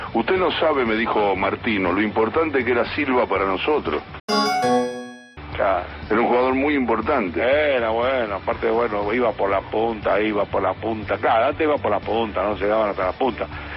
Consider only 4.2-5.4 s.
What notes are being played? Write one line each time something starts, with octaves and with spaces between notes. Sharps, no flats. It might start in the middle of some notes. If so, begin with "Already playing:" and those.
G#3 C#4 F5
F#5
B2 G#5